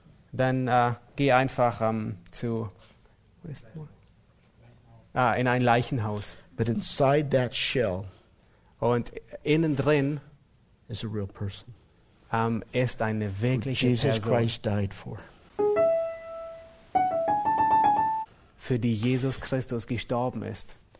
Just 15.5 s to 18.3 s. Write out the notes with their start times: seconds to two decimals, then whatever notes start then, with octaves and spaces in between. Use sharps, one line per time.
15.59 G#4
15.76 E5
16.95 F#5
17.11 E5
17.28 G#5
17.45 A5
17.58 A5
17.71 A5
17.84 G#5
17.96 A5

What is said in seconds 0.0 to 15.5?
Dann äh, geh einfach ähm, zu ah, in ein Leichenhaus. But inside that shell Und innen drin is a real person. ähm, ist eine wirkliche Jesus Person, Christ died for.